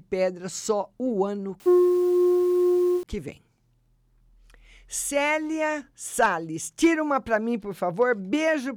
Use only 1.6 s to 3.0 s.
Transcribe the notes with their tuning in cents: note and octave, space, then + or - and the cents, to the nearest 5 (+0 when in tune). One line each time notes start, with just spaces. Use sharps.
F4 +40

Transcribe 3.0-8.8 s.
que vem. Célia Sales. Tira uma para mim, por favor. Beijo